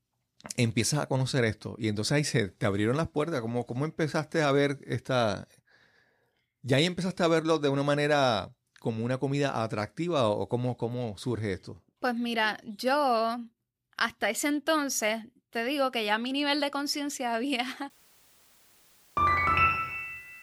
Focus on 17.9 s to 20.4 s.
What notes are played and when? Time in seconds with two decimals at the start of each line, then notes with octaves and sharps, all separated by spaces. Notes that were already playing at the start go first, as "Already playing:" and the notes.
19.17 D6
19.27 B6
19.37 C#7
19.47 E6
19.57 E7